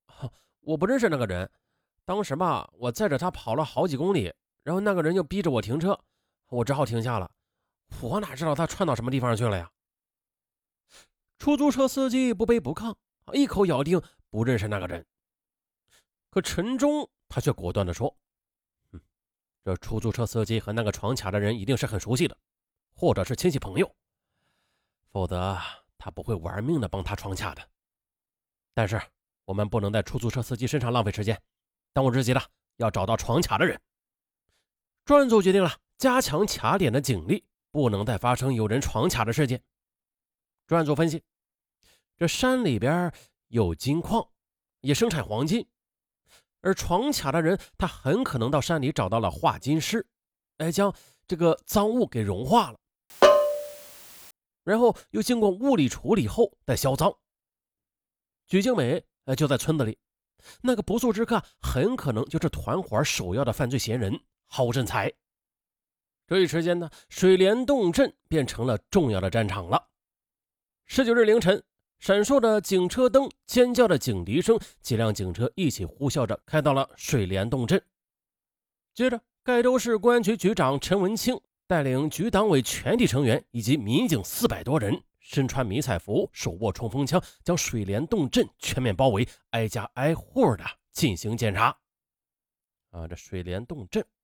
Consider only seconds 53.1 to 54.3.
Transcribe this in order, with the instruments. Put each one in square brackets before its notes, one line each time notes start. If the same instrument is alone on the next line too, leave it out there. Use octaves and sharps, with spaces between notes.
[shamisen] C5 D5 D#5